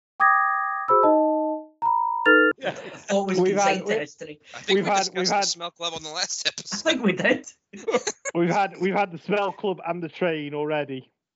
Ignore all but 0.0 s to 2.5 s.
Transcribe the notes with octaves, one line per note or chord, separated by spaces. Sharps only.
G5 D6 D#6 G#6 A#6
F#4 G#4 C5 B5 E6
D#4 D#5 A5
A#5 B5
D#4 A4 B4 F6 A6 F7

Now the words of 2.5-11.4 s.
Always We've had- to we- history. I think We've we had- discussed we've the had- smell club on the last episode. I think we did. We've had we've had the smell club and the train already.